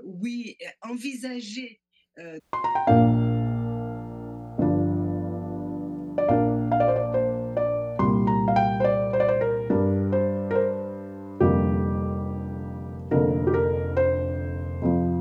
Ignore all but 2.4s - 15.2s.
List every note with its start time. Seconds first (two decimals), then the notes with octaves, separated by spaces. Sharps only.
2.53 C6
2.64 A#5
2.75 G5
2.87 A#1 A#2 A#3 D4 F5
4.58 G1 G2 F3 D4
6.18 D5
6.29 A#1 A#2 A#3 D4 F5
6.72 F5
6.80 D5
6.88 C5
6.96 D5
7.14 C5
7.57 D5
7.99 C2 A#2 G3 C6
8.27 A#5
8.48 F5
8.56 G5
8.80 C5
8.84 D5
9.13 C5
9.20 D5
9.28 C5
9.41 A#4
9.70 G2 G3 D4 A#4
10.12 C5
10.51 A#4
10.55 C5
11.40 F1 F2 D3 G3 A#3 G4
13.11 F1 F2 D3 A#3 A#4
13.47 G4
13.54 A#4
13.97 C5
14.82 F2 C3 F3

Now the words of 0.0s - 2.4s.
oui, envisagé euh,